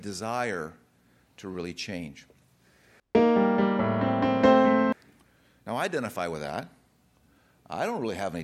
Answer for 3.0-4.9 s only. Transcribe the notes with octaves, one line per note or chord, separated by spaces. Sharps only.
A#3 D#4 A#4
G3
G3
A2
C4
C4
A3 C4 C5
A3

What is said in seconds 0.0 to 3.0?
desire to really change.